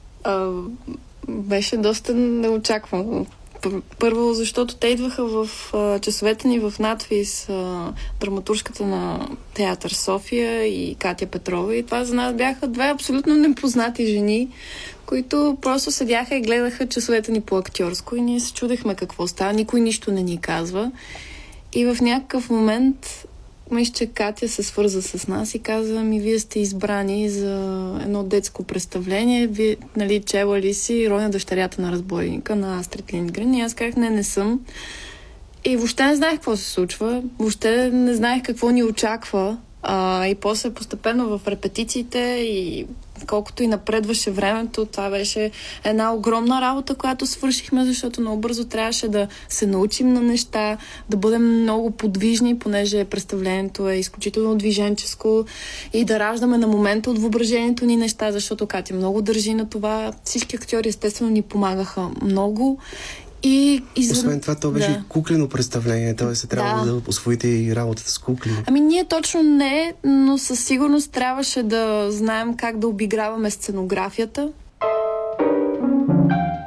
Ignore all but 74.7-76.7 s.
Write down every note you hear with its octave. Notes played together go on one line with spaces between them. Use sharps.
A4 D#5 E5 C6
D4 D#4 G4 A#4 B4 C#5
B3 C#4
D3 F3 C#4 D4
D#2 F5 G5 G6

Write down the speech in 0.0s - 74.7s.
беше доста неочаквано. Първо, защото те идваха в а, часовете ни в надвис, а, драматурската на театър София и Катя Петрова. И това за нас бяха две абсолютно непознати жени, които просто седяха и гледаха часовете ни по актьорско и ние се чудехме какво става. Никой нищо не ни казва. И в някакъв момент мисля, че Катя се свърза с нас и каза ми, вие сте избрани за едно детско представление. Вие, нали, чела ли си Роня дъщерята на разбойника на Астрид Линдгрен? И аз казах, не, не съм. И въобще не знаех какво се случва. Въобще не знаех какво ни очаква. А, и после постепенно в репетициите и колкото и напредваше времето, това беше една огромна работа, която свършихме, защото много бързо трябваше да се научим на неща, да бъдем много подвижни, понеже представлението е изключително движенческо и да раждаме на момента от въображението ни неща, защото Катя много държи на това. Всички актьори естествено ни помагаха много и, и Освен това, то беше да. куклено представление, т.е. се трябва да. да освоите и работата с кукли. Ами ние точно не, но със сигурност трябваше да знаем как да обиграваме сценографията,